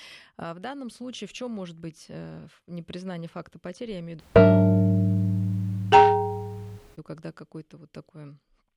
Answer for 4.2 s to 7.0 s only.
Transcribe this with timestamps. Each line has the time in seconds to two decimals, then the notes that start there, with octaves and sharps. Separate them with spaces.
4.36 G#2 F#3 D4 A#4 E5
5.92 G#4 G5 A#5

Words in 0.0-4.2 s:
А, в данном случае в чем может быть э, непризнание факта потери, я имею в